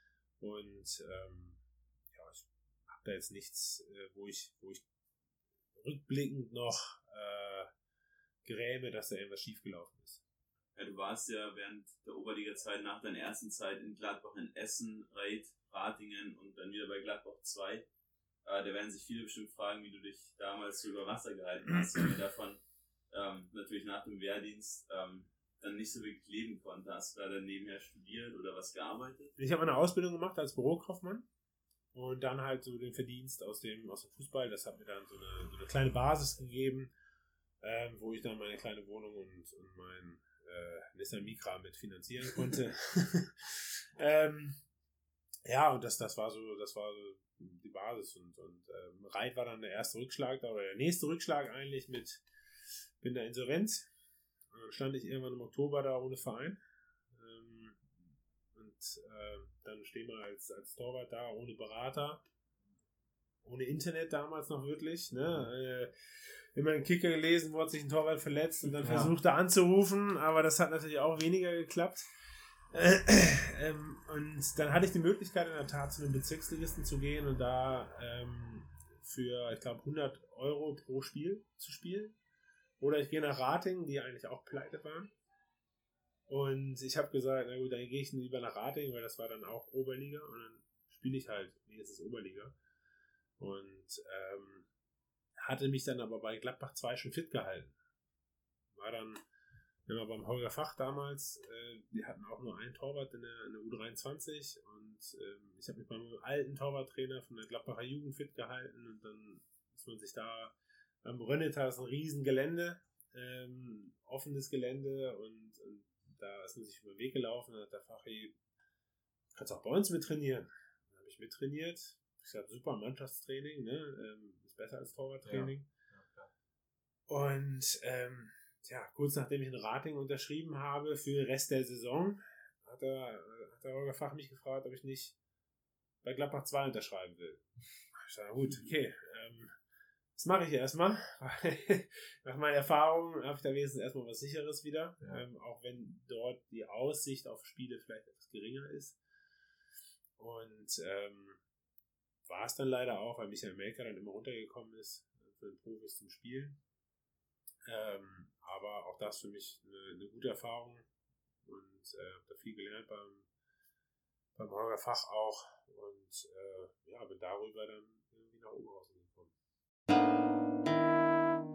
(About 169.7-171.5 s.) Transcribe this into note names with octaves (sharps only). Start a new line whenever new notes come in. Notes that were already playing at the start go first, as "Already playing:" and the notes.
A2 A#3 B3 D4 D#4
D#3 E4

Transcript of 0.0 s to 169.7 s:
Und ähm, ja, ich habe da jetzt nichts, äh, wo ich, wo ich rückblickend noch äh, gräme, dass da irgendwas schiefgelaufen ist. Ja, du warst ja während der Oberliga-Zeit nach deiner ersten Zeit in Gladbach in Essen, Reit, Ratingen und dann wieder bei Gladbach 2. Äh, da werden sich viele bestimmt fragen, wie du dich damals so über Wasser gehalten hast, weil du davon ähm, natürlich nach dem Wehrdienst ähm, dann nicht so wirklich leben konnte. Hast du da dann nebenher studiert oder was gearbeitet? Ich habe eine Ausbildung gemacht als Bürokaufmann und dann halt so den Verdienst aus dem, aus dem Fußball. Das hat mir dann so eine, so eine kleine Basis gegeben, ähm, wo ich dann meine kleine Wohnung und, und mein äh, Nissan Micra mit finanzieren konnte. ähm, ja, und das, das war so, das war so die Basis und, und ähm, Reit war dann der erste Rückschlag da oder der nächste Rückschlag eigentlich mit bin der Insolvenz. Dann stand ich irgendwann im Oktober da ohne Verein. Ähm, und äh, dann stehen wir als, als Torwart da ohne Berater ohne Internet damals noch wirklich, ne? Äh, immer einen Kicker gelesen, wo hat sich ein Torwart verletzt und dann ja. versucht er anzurufen, aber das hat natürlich auch weniger geklappt. Äh, ähm, und dann hatte ich die Möglichkeit in der Tat zu einem Bezirksligisten zu gehen und da ähm, für, ich glaube, 100 Euro pro Spiel zu spielen. Oder ich gehe nach Rating, die eigentlich auch pleite waren. Und ich habe gesagt, na gut, dann gehe ich lieber nach Rating, weil das war dann auch Oberliga und dann spiele ich halt, nee, es ist Oberliga. Und ähm, hatte mich dann aber bei Gladbach 2 schon fit gehalten. War dann immer beim Holger Fach damals, äh, die hatten auch nur einen Torwart in der, in der U23 und ähm, ich habe mich beim alten Torwarttrainer von der Gladbacher Jugend fit gehalten und dann ist man sich da am Rönnetal ist ein riesen Gelände, ähm, offenes Gelände und, und, da ist man sich über den Weg gelaufen und hat der Fachi, kannst auch bei uns mit trainieren. Dann habe ich mittrainiert, ich sage, super Mannschaftstraining, ne? Ähm, ist besser als Torwarttraining. Ja. Ja, und ähm, ja, kurz nachdem ich ein Rating unterschrieben habe für den Rest der Saison, hat der, hat der Holger Fach mich gefragt, ob ich nicht bei Gladbach 2 unterschreiben will. Ich sage, gut, okay, ähm, das mache ich erstmal. Nach meiner Erfahrung habe ich da wenigstens erstmal was Sicheres wieder. Ja. Ähm, auch wenn dort die Aussicht auf Spiele vielleicht etwas geringer ist. Und ähm, war es dann leider auch, weil Michael Melker dann immer runtergekommen ist äh, für den Profis zum Spielen. Ähm, aber auch das für mich eine, eine gute Erfahrung und äh, habe da viel gelernt beim, beim Holger Fach auch und äh, ja, bin darüber dann irgendwie nach Oberhausen gekommen.